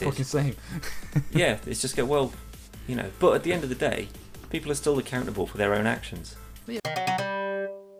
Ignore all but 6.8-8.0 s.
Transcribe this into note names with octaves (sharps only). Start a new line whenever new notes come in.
D#3
F#3
F#3
G3